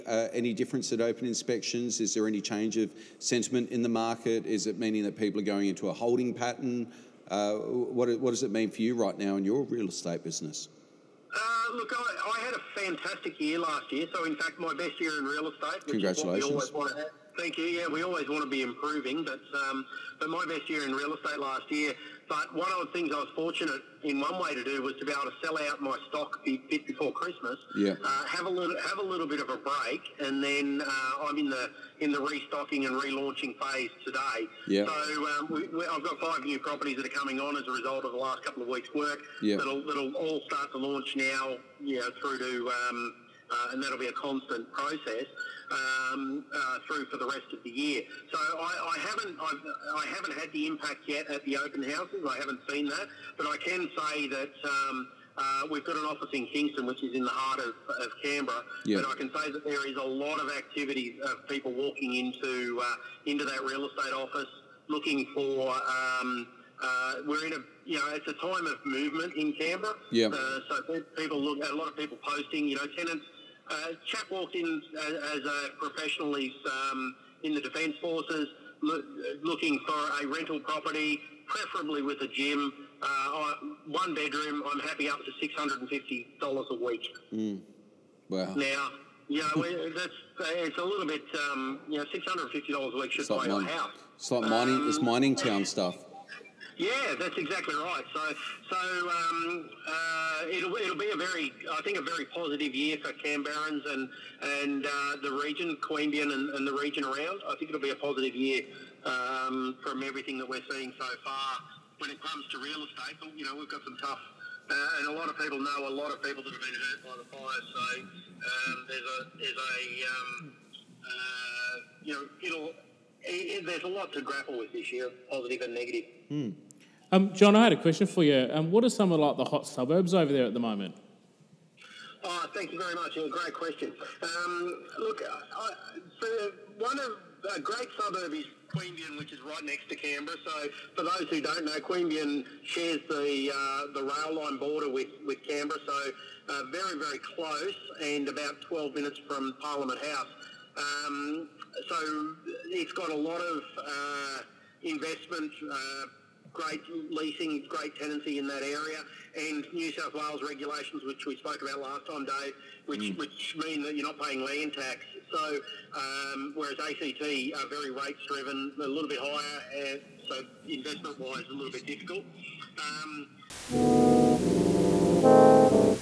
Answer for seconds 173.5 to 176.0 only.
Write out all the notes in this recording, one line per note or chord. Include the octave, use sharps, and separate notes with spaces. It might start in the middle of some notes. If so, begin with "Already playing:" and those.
D2 A2 D#3 B3
B1 E2 G2 F3
A#2 D#3 G#3 A3 C4
B1 G2 C3 G#3 A3